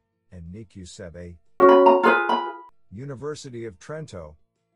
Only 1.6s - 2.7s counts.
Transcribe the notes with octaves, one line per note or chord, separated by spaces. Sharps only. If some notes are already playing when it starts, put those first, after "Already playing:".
Already playing: C#4 F#4
B5
A#5
F4 G#4 B4 A#5
B5